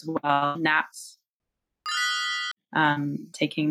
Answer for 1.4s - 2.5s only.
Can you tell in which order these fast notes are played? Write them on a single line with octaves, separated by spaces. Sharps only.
D#6 A6 F6 F#6 B6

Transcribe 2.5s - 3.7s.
um, taking